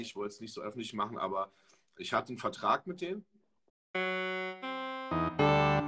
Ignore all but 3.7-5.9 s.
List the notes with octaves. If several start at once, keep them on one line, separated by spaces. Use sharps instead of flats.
F#3
C4
E2 D#4
D2 D3 G3 A4